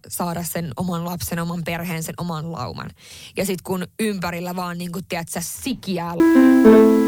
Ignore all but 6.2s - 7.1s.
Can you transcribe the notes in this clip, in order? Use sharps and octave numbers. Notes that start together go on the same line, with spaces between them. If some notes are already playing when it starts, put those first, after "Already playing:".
Already playing: E4
C4
A3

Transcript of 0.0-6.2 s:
saada sen oman lapsen, oman perheen, sen oman lauman. Ja sitten kun ympärillä vaan niin kuin, tiedät sä, sikiää